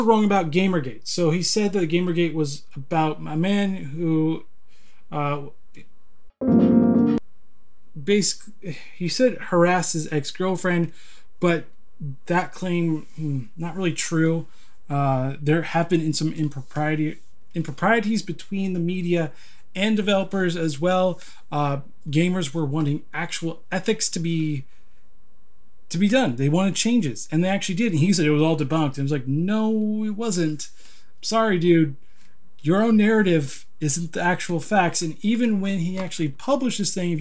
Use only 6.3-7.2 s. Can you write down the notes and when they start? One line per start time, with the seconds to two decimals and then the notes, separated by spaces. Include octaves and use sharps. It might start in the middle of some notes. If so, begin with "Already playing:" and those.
6.41 C4
6.47 A1 G2 F3 A#3
6.59 C4
6.71 A#3
6.82 A#3
6.94 D3 A#3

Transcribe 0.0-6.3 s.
wrong about Gamergate. So he said that Gamergate was about a man who, uh,